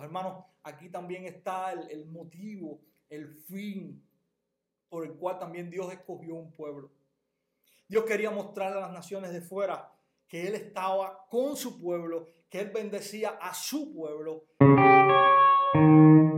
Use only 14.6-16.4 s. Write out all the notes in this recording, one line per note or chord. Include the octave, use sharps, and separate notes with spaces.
C#3
G4
C#5
D#3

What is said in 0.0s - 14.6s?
Hermanos, aquí también está el, el motivo, el fin por el cual también Dios escogió un pueblo. Dios quería mostrar a las naciones de fuera que Él estaba con su pueblo, que Él bendecía a su pueblo,